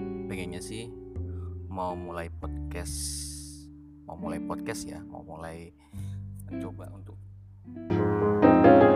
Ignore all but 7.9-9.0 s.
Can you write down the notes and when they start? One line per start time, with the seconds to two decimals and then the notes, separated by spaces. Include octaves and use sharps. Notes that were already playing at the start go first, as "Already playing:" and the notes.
Already playing: F2 G#2
7.99 G#3
8.21 G#3
8.42 F2 C4 D#4
8.64 G#3 C#4 F4
8.81 G#4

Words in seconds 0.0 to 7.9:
pengennya sih mau mulai podcast, mau mulai podcast ya, mau mulai mencoba untuk